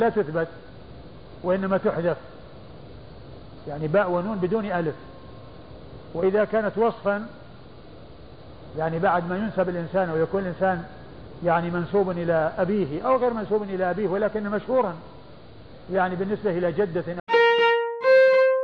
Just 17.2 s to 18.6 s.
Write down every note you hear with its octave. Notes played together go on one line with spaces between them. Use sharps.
A#4
C5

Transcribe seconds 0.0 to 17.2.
لا تثبت وإنما تحذف. يعني باء ونون بدون ألف. وإذا كانت وصفا يعني بعد ما ينسب الإنسان ويكون الإنسان يعني منسوب إلى أبيه أو غير منسوب إلى أبيه ولكن مشهورا يعني بالنسبة إلى جدة